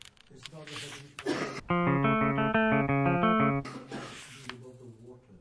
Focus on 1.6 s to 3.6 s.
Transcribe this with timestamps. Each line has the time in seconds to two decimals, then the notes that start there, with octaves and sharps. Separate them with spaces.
1.70 F3
1.87 C#3
2.04 A3
2.21 C#3
2.38 A3
2.54 A3
2.72 C#3
2.89 C#3
3.06 F3
3.23 A3
3.40 C#3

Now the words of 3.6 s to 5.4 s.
above the water.